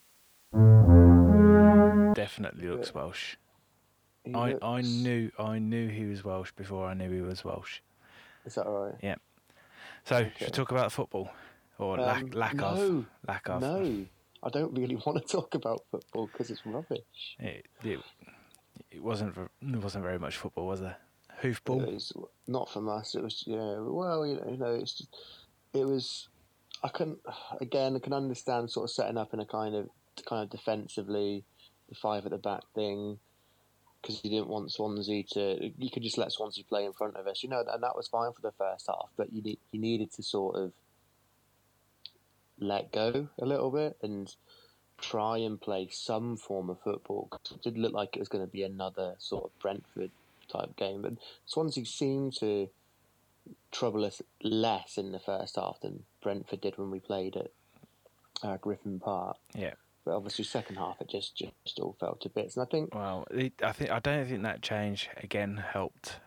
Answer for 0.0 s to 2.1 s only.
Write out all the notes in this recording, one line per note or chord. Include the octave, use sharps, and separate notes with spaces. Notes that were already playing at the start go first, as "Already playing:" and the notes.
A2
F2
G#3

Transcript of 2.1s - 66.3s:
Definitely looks Welsh. I, looks- I knew I knew he was Welsh before I knew he was Welsh. Is that right? Yeah. So Okay. should we talk about football or Um, lack lack no, of lack of? No, I don't really want to talk about football because it's rubbish. It, it, it wasn't there wasn't very much football, was there? Hoofball. It not from us. It was yeah. Well, you know, you know, it's just, it was. I couldn't. Again, I can understand sort of setting up in a kind of kind of defensively, the five at the back thing, because he didn't want Swansea to. You could just let Swansea play in front of us, you know, and that was fine for the first half. But you need, you needed to sort of let go a little bit and try and play some form of football. 'Cause It did look like it was going to be another sort of Brentford type game, but Swansea seemed to trouble us less in the first half than Brentford did when we played at uh, Griffin Park. Yeah. But obviously, second half it just just all fell to bits, and I think Well, it, I think I don't think that change again helped.